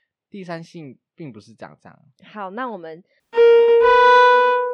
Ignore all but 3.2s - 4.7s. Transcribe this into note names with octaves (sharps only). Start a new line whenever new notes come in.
A#4
B4